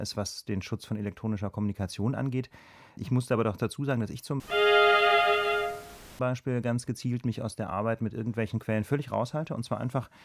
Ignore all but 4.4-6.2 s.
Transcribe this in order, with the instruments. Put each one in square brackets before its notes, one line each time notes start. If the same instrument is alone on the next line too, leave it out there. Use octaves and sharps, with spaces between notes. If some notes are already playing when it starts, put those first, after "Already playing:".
[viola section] G#4 D#5 F5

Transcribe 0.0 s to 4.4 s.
ist, was den Schutz von elektronischer Kommunikation angeht. Ich musste aber doch dazu sagen, dass ich zum